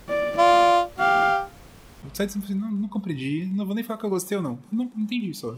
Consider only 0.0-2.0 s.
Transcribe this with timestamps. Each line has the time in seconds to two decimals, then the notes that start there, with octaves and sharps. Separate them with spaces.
0.09 D5
0.38 F4 D5
0.98 G4 F5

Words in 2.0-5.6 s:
O site assim, não, não compreendi. Não vou nem falar que eu gostei ou não. Não, não entendi só.